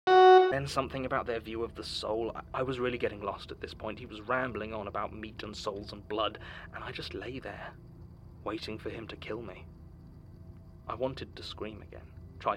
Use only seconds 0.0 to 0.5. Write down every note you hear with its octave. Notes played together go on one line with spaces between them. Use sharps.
F#4